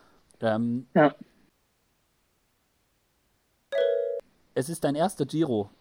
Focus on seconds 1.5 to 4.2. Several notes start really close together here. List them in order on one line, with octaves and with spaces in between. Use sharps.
C#5 E5 B4 A#4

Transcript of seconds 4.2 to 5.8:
Es ist dein erster Giro.